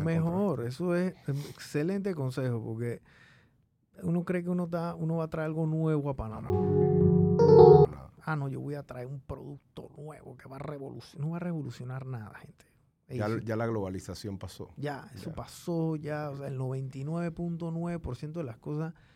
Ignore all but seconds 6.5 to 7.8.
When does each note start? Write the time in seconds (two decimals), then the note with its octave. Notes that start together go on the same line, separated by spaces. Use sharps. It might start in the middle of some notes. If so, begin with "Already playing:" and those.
Already playing: G2 F#3 F#4 G#4
6.63 D3
6.82 F3
7.01 G2
7.20 G2
7.39 D3 A#4
7.48 A4
7.59 E2 F#4 G#4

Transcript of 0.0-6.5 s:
mejor. Eso es un excelente consejo porque uno cree que uno, está, uno va a traer algo nuevo a Panamá.